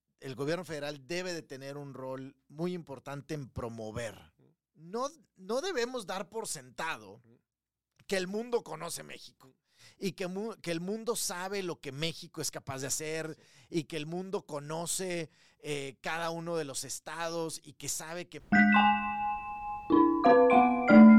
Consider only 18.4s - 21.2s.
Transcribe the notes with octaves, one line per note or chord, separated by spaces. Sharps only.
G#3 F#6 G6 B6
G#5 C6 E7
D4 E4
C4 B4 F5 D6
B3 F5 F#5 C6 D7
A3 D4 D5 F6 C7